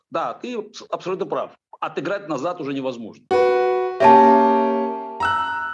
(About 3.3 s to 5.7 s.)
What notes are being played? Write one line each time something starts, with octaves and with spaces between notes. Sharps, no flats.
F#4 B4
A#3 C#4 G4 E5 A5
A#5 E6 F#6